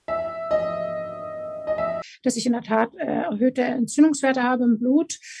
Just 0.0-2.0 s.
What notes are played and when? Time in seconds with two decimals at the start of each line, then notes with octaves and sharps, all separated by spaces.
0.08 E5
0.51 D#5
1.67 D#5
1.78 E5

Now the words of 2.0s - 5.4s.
dass ich in der Tat äh, erhöhte Entzündungswerte habe im Blut,